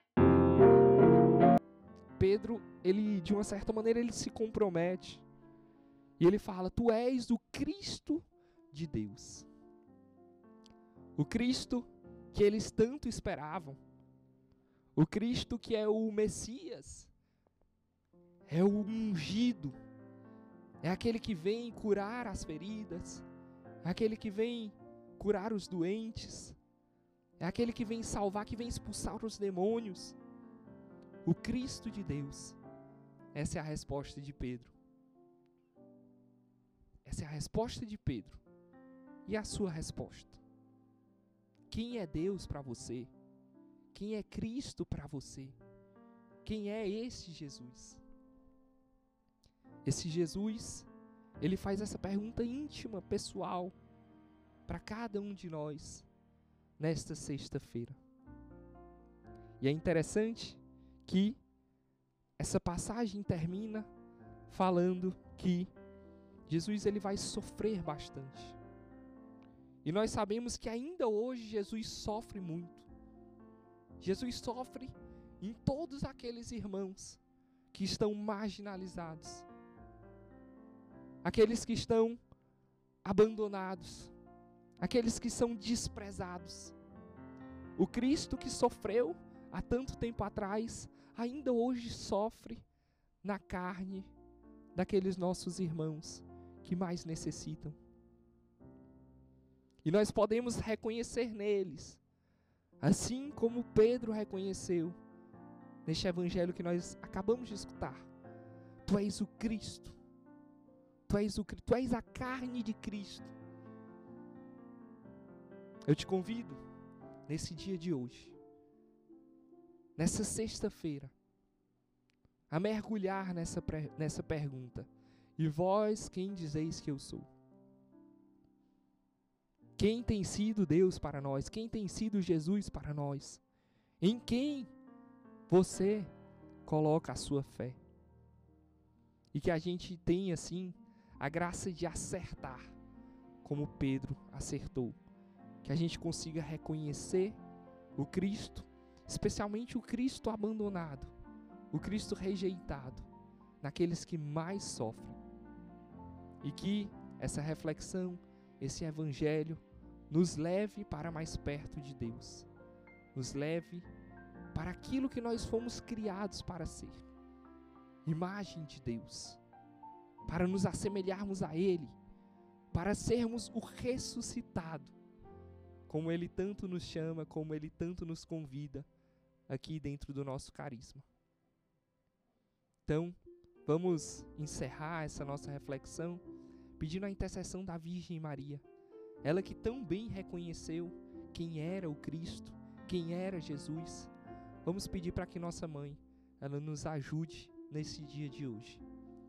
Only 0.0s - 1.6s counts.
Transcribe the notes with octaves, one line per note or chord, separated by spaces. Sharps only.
F2 C3 E3
C3 G3 A#3 F4 A#4
C#3 F3 A#3 E4 A#4
F3 A#3 C#4 F4